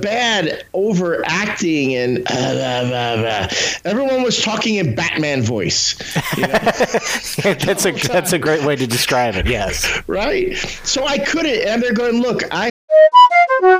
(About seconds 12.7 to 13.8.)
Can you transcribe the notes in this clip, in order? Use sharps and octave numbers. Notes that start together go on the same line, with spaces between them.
D#5
B5
F5
C5
F#4